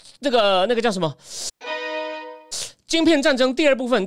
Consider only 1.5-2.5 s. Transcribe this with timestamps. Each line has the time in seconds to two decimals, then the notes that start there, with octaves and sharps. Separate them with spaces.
1.62 D#4 B4 D#5